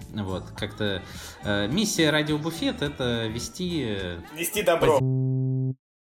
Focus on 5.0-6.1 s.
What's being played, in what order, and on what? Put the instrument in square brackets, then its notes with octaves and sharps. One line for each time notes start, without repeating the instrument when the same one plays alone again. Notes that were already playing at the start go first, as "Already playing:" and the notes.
Already playing: [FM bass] C3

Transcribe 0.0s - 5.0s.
Вот, как-то э, миссия Радио Буфет это вести э, Нести добро.